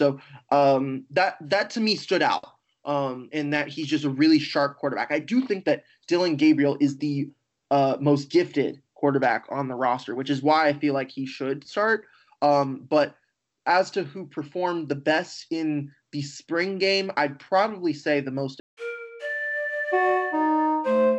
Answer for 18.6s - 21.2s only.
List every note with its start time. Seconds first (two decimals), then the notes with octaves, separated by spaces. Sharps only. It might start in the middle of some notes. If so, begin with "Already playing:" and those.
18.79 A#4
19.21 D5
19.93 F#4
20.33 D#4
20.85 A3 C5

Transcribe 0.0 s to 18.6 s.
So um, that that to me stood out um, in that he's just a really sharp quarterback. I do think that Dillon Gabriel is the uh, most gifted quarterback on the roster, which is why I feel like he should start. Um, but as to who performed the best in the spring game, I'd probably say the most